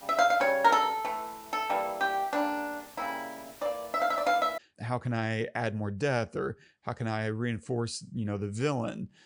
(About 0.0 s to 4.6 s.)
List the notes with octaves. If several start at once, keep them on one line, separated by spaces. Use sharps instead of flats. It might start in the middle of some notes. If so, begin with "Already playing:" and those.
Already playing: C#3 G3
E5
F5
F5
C#3 G3 C#5
A#4
A4
E3 A3
A4
E3 G3 A#3
G4
C#3 G3 A#3 D4
C#3 G3 A#3 E4
E3 A#3 D5
E5
F5
E5
D5
E3 A#3 F5
E5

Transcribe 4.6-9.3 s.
How can I add more depth or how can I reinforce, you know, the villain?